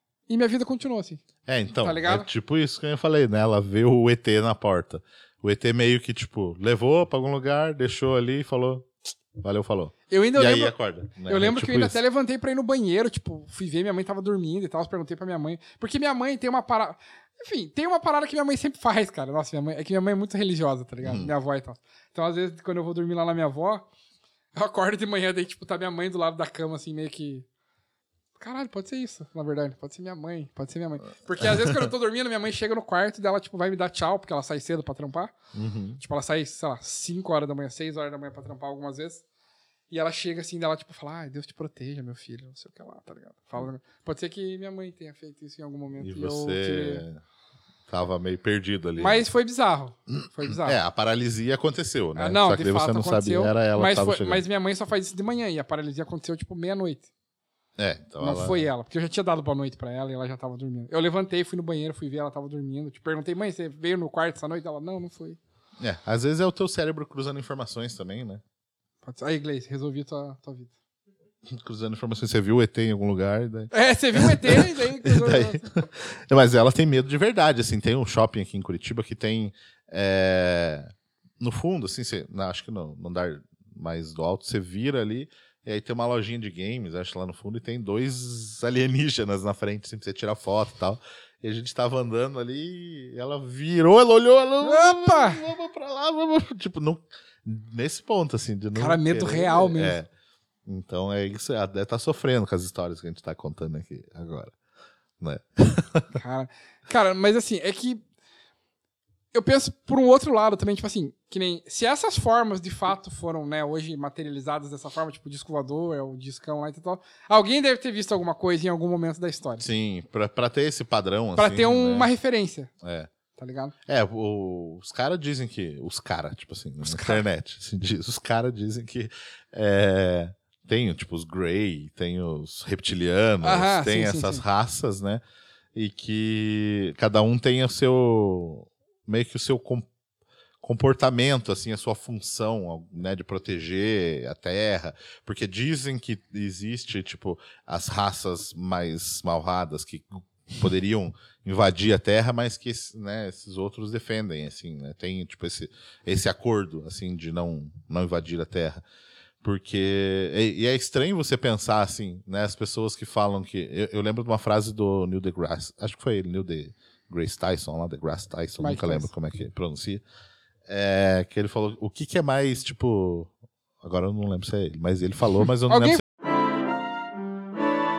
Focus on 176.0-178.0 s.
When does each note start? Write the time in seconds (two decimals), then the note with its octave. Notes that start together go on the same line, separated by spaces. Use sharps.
176.22 D3 F3 G#3 C4 E4 B5
176.67 F5 A#5
177.12 G3
177.55 E3 A3 D4 C#5 A5 B5